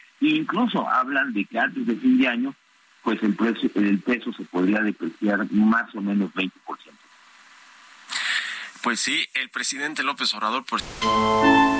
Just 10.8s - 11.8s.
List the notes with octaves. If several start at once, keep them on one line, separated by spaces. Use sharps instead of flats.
A2 A3 C6
C#4 E4 A5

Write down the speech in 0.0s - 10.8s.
e incluso hablan de que antes de fin de año pues el el peso se podría depreciar más o menos 20%. Pues sí, el presidente López Obrador, por